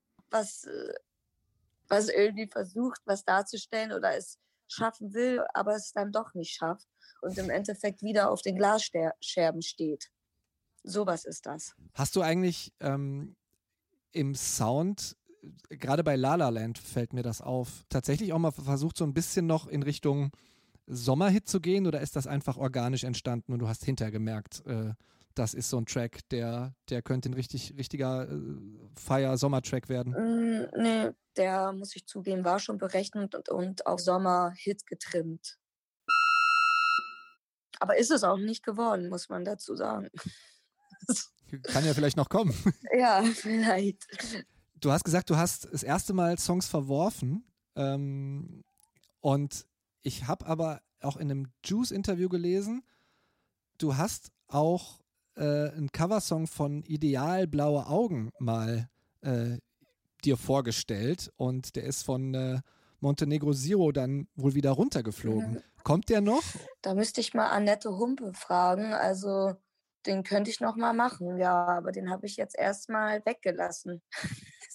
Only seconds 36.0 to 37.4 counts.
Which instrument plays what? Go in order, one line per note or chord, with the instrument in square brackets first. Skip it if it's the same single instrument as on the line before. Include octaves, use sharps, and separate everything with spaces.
[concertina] E6 F6